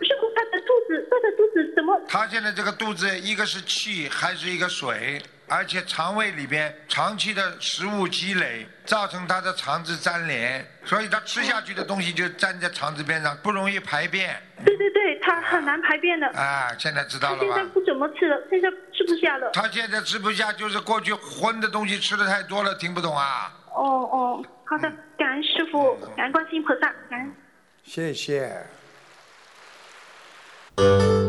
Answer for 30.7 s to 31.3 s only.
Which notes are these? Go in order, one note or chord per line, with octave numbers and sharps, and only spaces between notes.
G2 D4
A4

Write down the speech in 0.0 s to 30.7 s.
师傅，他的肚子，他的肚子怎么？他现在这个肚子，一个是气，还是一个水，而且肠胃里边长期的食物积累，造成他的肠子粘连，所以他吃下去的东西就粘在肠子边上，不容易排便。对对对，他很难排便的。啊，现在知道了吧？现在不怎么吃了，现在吃不下了。他现在吃不下，就是过去荤的东西吃的太多了，听不懂啊？哦哦，好的，感恩师傅，感恩观世音菩萨，感恩。谢谢。